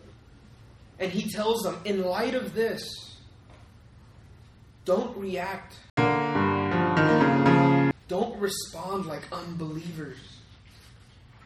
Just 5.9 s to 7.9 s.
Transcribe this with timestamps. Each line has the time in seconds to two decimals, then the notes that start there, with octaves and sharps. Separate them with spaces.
5.97 D3 A#3
6.35 G2
6.71 F3
6.97 D#3
7.09 A#3
7.20 C#3
7.46 C#3 F3